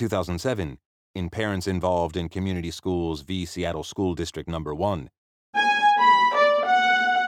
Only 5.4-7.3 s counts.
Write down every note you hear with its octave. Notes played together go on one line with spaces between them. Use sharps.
G#5
B5
D5
F#5